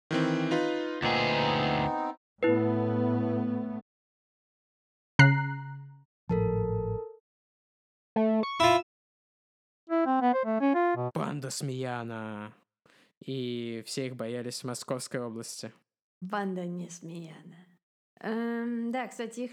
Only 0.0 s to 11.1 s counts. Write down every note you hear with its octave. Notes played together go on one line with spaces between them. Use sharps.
D#3 E3 C4
D#4 F4 B4
D2 A#2 B3 C4 D#4 G#4
A2 A3 B3 E4 B4
C#3 A#5 F#6 C7
G#1 A2 F3 A4 A#4 A5
A3
C#6
E4 F4 E6
E4
C4
B3
C5
A3
C#4
F4
B2